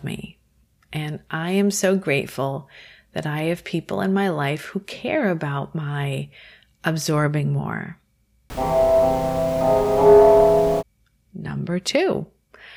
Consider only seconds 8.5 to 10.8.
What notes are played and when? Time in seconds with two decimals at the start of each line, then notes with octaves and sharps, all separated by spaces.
8.57 C3 E3
9.02 C3
9.61 G#2 C3 G#4
9.97 C#3 E3 F5 A5